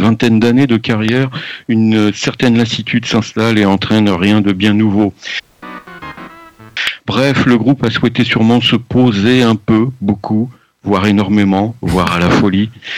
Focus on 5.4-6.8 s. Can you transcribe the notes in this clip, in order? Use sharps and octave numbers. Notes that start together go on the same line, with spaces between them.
F#3 B3 D4 D#4
F3 F#4
D2 C4 D#4 A#4 G#5 C6
E3 F#3 A#3 C4 D#4
E4
A2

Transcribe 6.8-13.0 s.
Bref, le groupe a souhaité sûrement se poser un peu, beaucoup, voire énormément, voire à la folie.